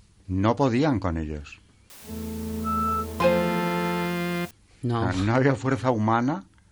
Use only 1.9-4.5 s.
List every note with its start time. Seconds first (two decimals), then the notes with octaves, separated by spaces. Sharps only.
2.03 E2 A3
2.66 E6
3.20 F3 A4 C5 G#5 C6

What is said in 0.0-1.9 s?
no podían con ellos.